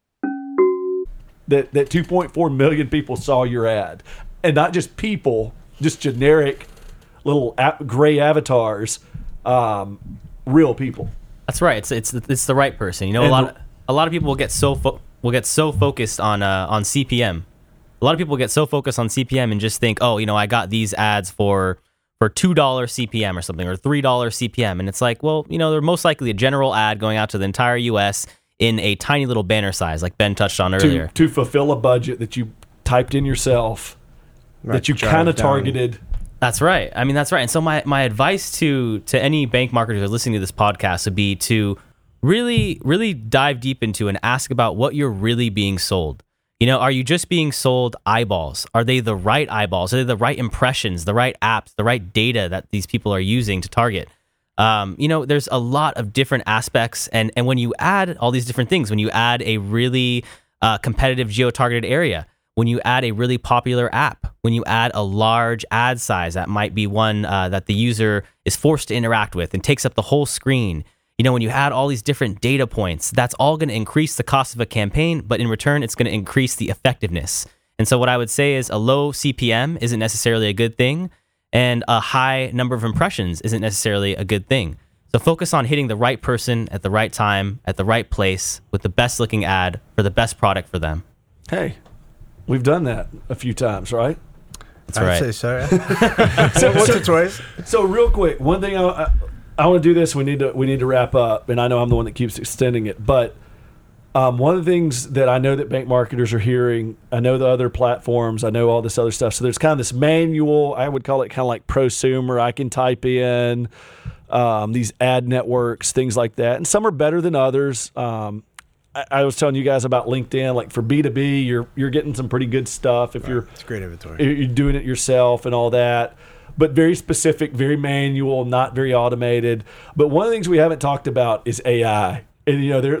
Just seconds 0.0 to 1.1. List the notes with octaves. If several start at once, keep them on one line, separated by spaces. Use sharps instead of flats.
C#4
F#4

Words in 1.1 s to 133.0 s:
that that 2.4 million people saw your ad, and not just people, just generic little a- gray avatars, um, real people. That's right. It's it's it's the right person. You know, a lot of, a lot of people will get so fo- will get so focused on uh, on CPM. A lot of people get so focused on CPM and just think, oh, you know, I got these ads for for two dollar CPM or something, or three dollar CPM, and it's like, well, you know, they're most likely a general ad going out to the entire U.S. in a tiny little banner size, like Ben touched on earlier. to to fulfill a budget that you typed in yourself, Right, that you kind of targeted. That's right. I mean, that's right. And so my, my advice to to any bank marketers who are listening to this podcast would be to really, really dive deep into and ask about what you're really being sold. You know, are you just being sold eyeballs? Are they the right eyeballs? Are they the right impressions, the right apps, the right data that these people are using to target? Um, you know, there's a lot of different aspects, and and when you add all these different things, when you add a really uh, competitive geo-targeted area, when you add a really popular app, when you add a large ad size that might be one uh, that the user is forced to interact with and takes up the whole screen. You know, when you add all these different data points, that's all going to increase the cost of a campaign, but in return, it's going to increase the effectiveness. And so, what I would say is a low CPM isn't necessarily a good thing, and a high number of impressions isn't necessarily a good thing. So, focus on hitting the right person at the right time, at the right place, with the best looking ad for the best product for them. Hey, we've done that a few times, right? That's I'd right. say so. so once or twice. So real quick, one thing I, I, want to do this. We need to we need to wrap up, and I know I'm the one that keeps extending it. But um, one of the things that I know that bank marketers are hearing, I know the other platforms, I know all this other stuff. So there's kind of this manual. I would call it kind of like prosumer. I can type in um, these ad networks, things like that, and some are better than others. Um, I, I was telling you guys about LinkedIn. Like for B2B, you're you're getting some pretty good stuff if you're It's great inventory. you're doing it yourself and all that but very specific very manual not very automated. But one of the things we haven't talked about is ai and you know there,